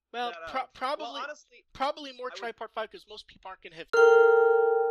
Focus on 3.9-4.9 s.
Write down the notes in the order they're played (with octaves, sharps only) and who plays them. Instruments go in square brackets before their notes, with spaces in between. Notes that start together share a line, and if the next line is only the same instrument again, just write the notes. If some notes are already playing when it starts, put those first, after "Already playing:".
[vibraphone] A4 G5 [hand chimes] A#4 F6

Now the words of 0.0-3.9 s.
Well, that pro- out. probably Well, honestly, probably more I would- Tripart 5 because most people aren't gonna have